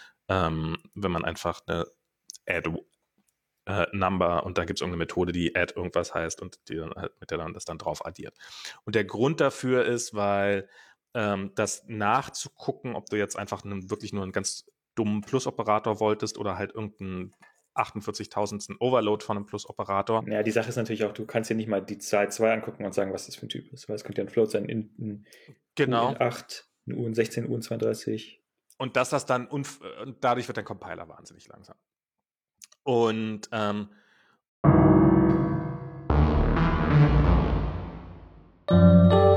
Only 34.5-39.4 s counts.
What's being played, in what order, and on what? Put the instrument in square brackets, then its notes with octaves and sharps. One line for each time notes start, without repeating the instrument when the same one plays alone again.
[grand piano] G#1 C#2 G#2 C3 E3 F#3
[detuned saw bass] D2
D#2
D#1
E3
D#2
D3
A#1
F2
G#1
[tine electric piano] F#2 F3 D5
G4 A4 D5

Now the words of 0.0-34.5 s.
ähm, wenn man einfach eine Add äh, Number und dann gibt es irgendeine Methode, die add irgendwas heißt und die dann halt mit der dann das dann drauf addiert. Und der Grund dafür ist, weil ähm, das nachzugucken, ob du jetzt einfach einen, wirklich nur einen ganz dummen Plus-Operator wolltest oder halt irgendeinen 48.000. Overload von einem Plus-Operator. Ja, die Sache ist natürlich auch, du kannst dir nicht mal die Zahl 2 angucken und sagen, was das für ein Typ ist, weil es könnte ja ein Float sein in, in genau. UN8, ein UN16, UN32. Und dass das dann, und dadurch wird der Compiler wahnsinnig langsam. Und, ähm,